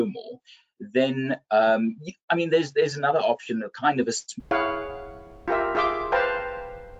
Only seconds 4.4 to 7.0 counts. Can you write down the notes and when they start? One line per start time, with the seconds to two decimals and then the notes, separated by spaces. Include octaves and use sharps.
4.51 E4 G#4 C#5 F5 F#5
5.48 F4 G4 A#4 E5
5.75 F4 G#4 E5 C6 D6
6.12 B4 C5 F5 G5 A5 A#5